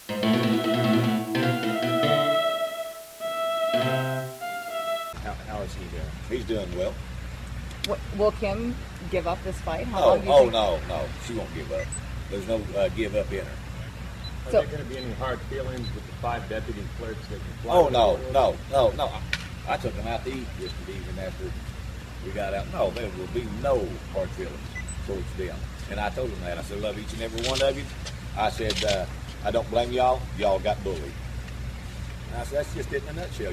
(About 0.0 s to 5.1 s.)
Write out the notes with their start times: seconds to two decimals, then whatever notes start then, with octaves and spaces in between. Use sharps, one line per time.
0.09 G#2
0.23 A2 E5
0.33 B2
0.43 A2
0.53 B2
0.64 A2
0.74 B2
0.84 A2
0.93 B2
1.04 A2
1.35 C3
1.43 B2 F5
1.63 A2
1.72 E5
1.82 B2
2.03 D3
3.22 E5
3.74 B2
3.81 C3
4.41 F5
4.71 E5